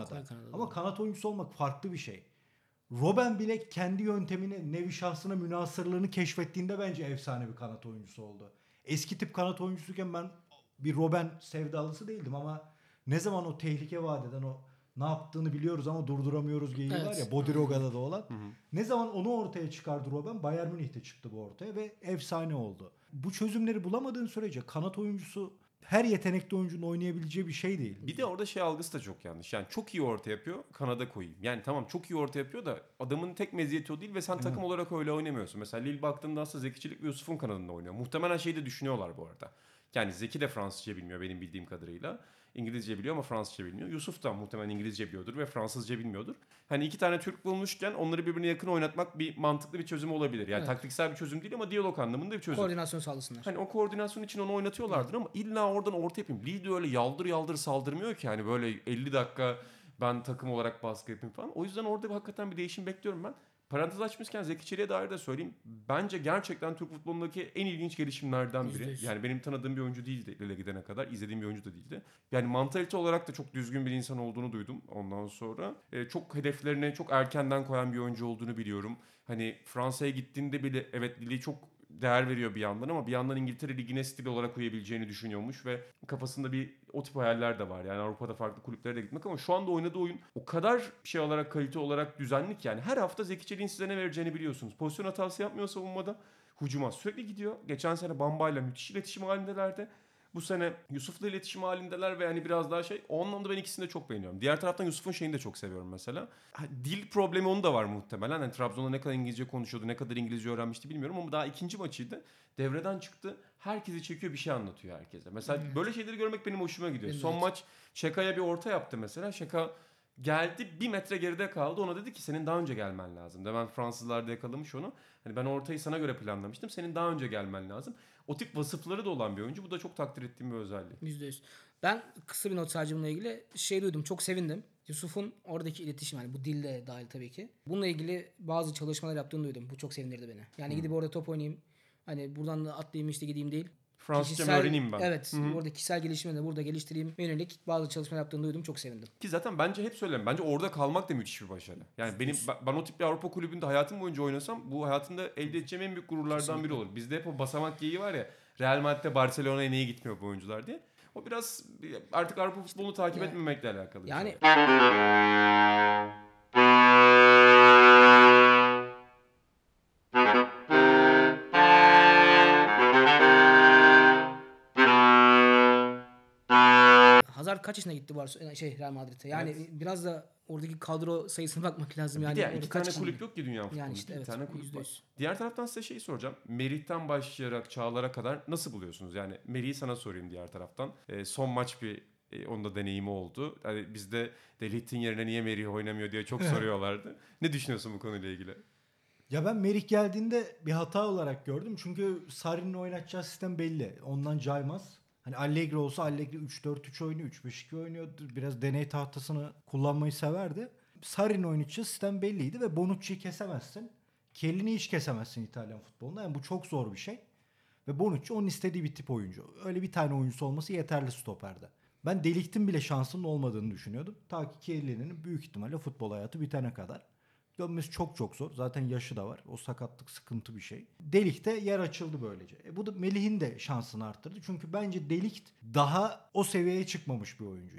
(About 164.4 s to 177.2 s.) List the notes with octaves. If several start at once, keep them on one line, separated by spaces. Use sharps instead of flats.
D#3
D3
C3
B2
G#2
B2
B2
G#2
B2
C3 D#3
D3 F3
G#2
B2
C3
D3
C3 D#3
C3
B2
B2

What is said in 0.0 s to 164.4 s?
Koy kanada, Ama doğru. kanat oyuncusu olmak farklı bir şey. Robben bile kendi yöntemini, nevi şahsına münasırlığını keşfettiğinde bence efsane bir kanat oyuncusu oldu. Eski tip kanat oyuncusuyken ben bir Robben sevdalısı değildim ama ne zaman o tehlike vadeden o ne yaptığını biliyoruz ama durduramıyoruz geyiği Evet. var ya Bodiroga'da da olan. Ne zaman onu ortaya çıkardı Robben Bayern Münih'te çıktı bu ortaya ve efsane oldu. Bu çözümleri bulamadığın sürece kanat oyuncusu her yetenekli oyuncunun oynayabileceği bir şey değil. Bir de orada şey algısı da çok yanlış. Yani çok iyi orta yapıyor, kanada koyayım. Yani tamam çok iyi orta yapıyor da adamın tek meziyeti o değil ve sen takım olarak öyle oynamıyorsun. Mesela Lille baktığında aslında Zeki Çelik ve Yusuf'un kanadında oynuyor. Muhtemelen şeyi de düşünüyorlar bu arada. Yani Zeki de Fransızca bilmiyor benim bildiğim kadarıyla. İngilizce biliyor ama Fransızca bilmiyor. Yusuf da muhtemelen İngilizce biliyordur ve Fransızca bilmiyordur. Hani iki tane Türk bulmuşken onları birbirine yakın oynatmak bir mantıklı bir çözüm olabilir. Yani Evet. taktiksel bir çözüm değil ama diyalog anlamında bir çözüm. Koordinasyon sağlasınlar. Hani o koordinasyon için onu oynatıyorlardır ama illa oradan orta yapayım. Lille de öyle yaldır yaldır saldırmıyor ki hani böyle 50 dakika ben takım olarak baskı yapayım falan. O yüzden orada hakikaten bir değişim bekliyorum ben. Parantez açmışken Zeki Çelik'e dair de söyleyeyim. Bence gerçekten Türk futbolundaki en ilginç gelişimlerden biri. yüz. Yani benim tanıdığım bir oyuncu değildi Lille gidene kadar. izlediğim bir oyuncu da değildi. Yani mantalite olarak da çok düzgün bir insan olduğunu duydum ondan sonra. Ee, çok hedeflerine çok erkenden koyan bir oyuncu olduğunu biliyorum. Hani Fransa'ya gittiğinde bile evet Lille'yi çok değer veriyor bir yandan ama bir yandan İngiltere Ligi'ne stil olarak uyabileceğini düşünüyormuş ve kafasında bir o tip hayaller de var. Yani Avrupa'da farklı kulüplere de gitmek ama şu anda oynadığı oyun o kadar şey olarak kalite olarak düzenli ki yani her hafta Zeki Çelik'in size ne vereceğini biliyorsunuz. Pozisyon hatası yapmıyor savunmada. Hucuma sürekli gidiyor. Geçen sene Bamba'yla müthiş iletişim halindelerdi. Bu sene Yusuf'la iletişim halindeler ve yani biraz daha şey. O anlamda ben ikisini de çok beğeniyorum. Diğer taraftan Yusuf'un şeyini de çok seviyorum mesela. Ha, dil problemi onun da var muhtemelen. Hani Trabzon'da ne kadar İngilizce konuşuyordu, ne kadar İngilizce öğrenmişti bilmiyorum ama daha ikinci maçıydı. Devreden çıktı. Herkesi çekiyor bir şey anlatıyor herkese. Mesela böyle şeyleri görmek benim hoşuma gidiyor. De Son evet. maç Şaka'ya bir orta yaptı mesela. Şaka geldi bir metre geride kaldı. Ona dedi ki senin daha önce gelmen lazım. De ben Fransızlarda yakalamış onu. Hani ben ortayı sana göre planlamıştım. Senin daha önce gelmen lazım. O tip vasıfları da olan bir oyuncu. Bu da çok takdir ettiğim bir özelliği. %100. Ben kısa bir not sadece bununla ilgili şey duydum. Çok sevindim. Yusuf'un oradaki iletişim yani bu dilde dahil tabii ki. Bununla ilgili bazı çalışmalar yaptığını duydum. Bu çok sevindirdi beni. Yani gidip orada top oynayayım. Hani buradan da atlayayım işte gideyim değil. Fransızca mı öğreneyim ben? Evet. Orada kişisel gelişimini de burada geliştireyim. Yönelik bazı çalışmalar yaptığını duydum. Çok sevindim. Ki zaten bence hep söylerim. Bence orada kalmak da müthiş bir başarı. Yani benim ben, o tip bir Avrupa kulübünde hayatım boyunca oynasam bu hayatımda elde edeceğim en büyük gururlardan biri olur. Bizde hep o basamak geyiği var ya. Real Madrid'de Barcelona'ya niye gitmiyor bu oyuncular diye. O biraz artık Avrupa futbolunu takip Ya- etmemekle alakalı Yani şey.